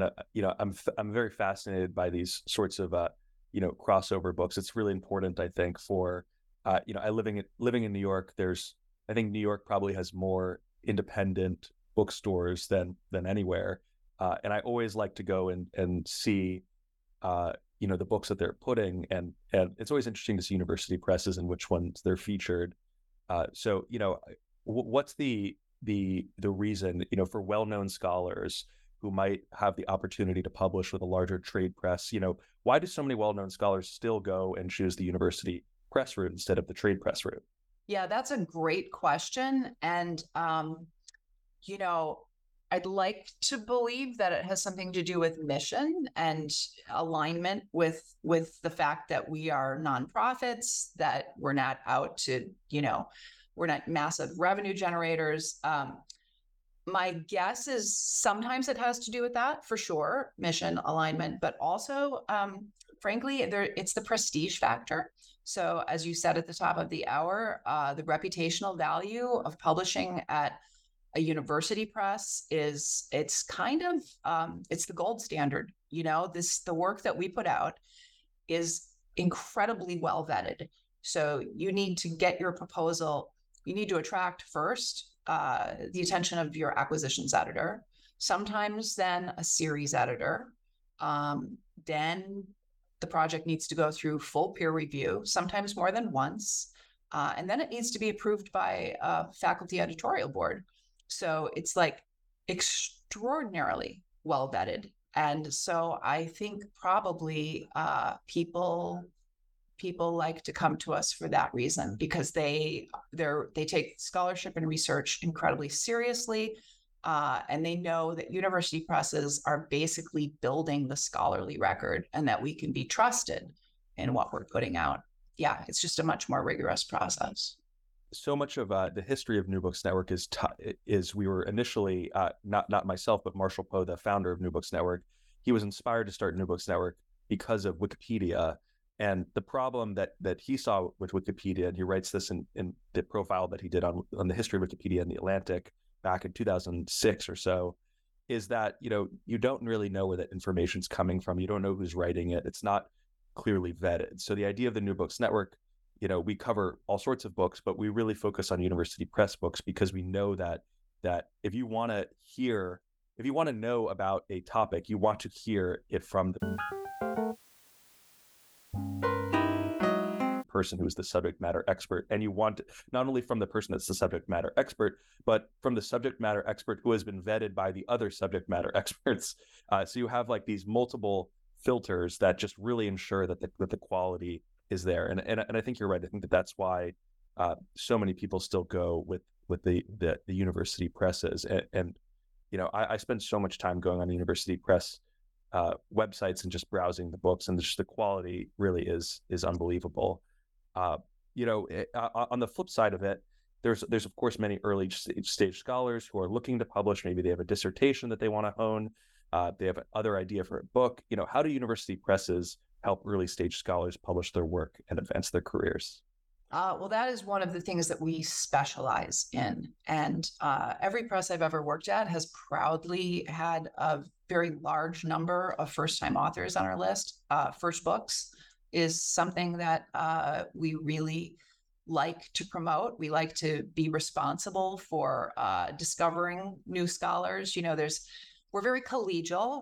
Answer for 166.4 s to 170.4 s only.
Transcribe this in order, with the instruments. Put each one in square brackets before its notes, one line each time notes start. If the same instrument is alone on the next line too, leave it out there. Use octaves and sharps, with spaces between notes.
[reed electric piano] F#2 G3 A3 F#6
G#5 D#6 F6 F#6 G#6
G4
G5
A3 G4 C5 F5 G5
A3 A#4 F#5
[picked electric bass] G2 G#3 C#4
[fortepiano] A#4 B4 C6
[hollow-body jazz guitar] D#4 E4 G4
[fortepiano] F#3 D#5 [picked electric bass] G#3
[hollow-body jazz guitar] C4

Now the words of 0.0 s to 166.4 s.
Uh, you know, I'm f- I'm very fascinated by these sorts of uh, you know crossover books. It's really important, I think, for uh, you know, I living in, living in New York. There's I think New York probably has more independent bookstores than than anywhere, uh, and I always like to go and and see uh, you know the books that they're putting and and it's always interesting to see university presses and which ones they're featured uh, so you know what's the the the reason you know for well-known scholars who might have the opportunity to publish with a larger trade press you know why do so many well-known scholars still go and choose the university press route instead of the trade press route yeah that's a great question and um you know I'd like to believe that it has something to do with mission and alignment with with the fact that we are nonprofits, that we're not out to, you know, we're not massive revenue generators. Um, my guess is sometimes it has to do with that for sure, mission alignment, but also, um, frankly, there it's the prestige factor. So, as you said at the top of the hour, uh, the reputational value of publishing at a university press is it's kind of um, it's the gold standard you know this the work that we put out is incredibly well vetted so you need to get your proposal you need to attract first uh, the attention of your acquisitions editor sometimes then a series editor um, then the project needs to go through full peer review sometimes more than once uh, and then it needs to be approved by a faculty editorial board so it's like extraordinarily well vetted. And so I think probably uh, people people like to come to us for that reason because they they're they take scholarship and research incredibly seriously. Uh, and they know that university presses are basically building the scholarly record and that we can be trusted in what we're putting out. Yeah, it's just a much more rigorous process so much of uh, the history of New Books Network is t- is we were initially uh, not not myself, but Marshall Poe, the founder of New Books Network. He was inspired to start New Books Network because of Wikipedia and the problem that that he saw with Wikipedia. And he writes this in, in the profile that he did on on the history of Wikipedia in the Atlantic back in 2006 or so. Is that you know you don't really know where that information's coming from. You don't know who's writing it. It's not clearly vetted. So the idea of the New Books Network you know we cover all sorts of books but we really focus on university press books because we know that that if you want to hear if you want to know about a topic you want to hear it from the